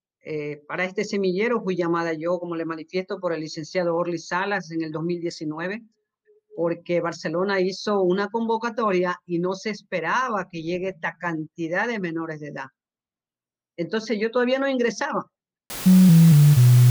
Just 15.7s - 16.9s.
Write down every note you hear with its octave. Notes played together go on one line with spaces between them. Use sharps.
F#3
E3
D3
B2